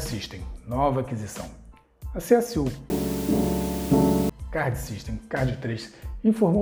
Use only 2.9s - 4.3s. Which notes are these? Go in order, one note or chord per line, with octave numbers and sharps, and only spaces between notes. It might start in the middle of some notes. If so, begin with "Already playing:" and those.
Already playing: C#2 C#3 F#3 A3 D4
C#2 C#3 F#3 A3 D4
C#2 C#3 F#3 A3 D4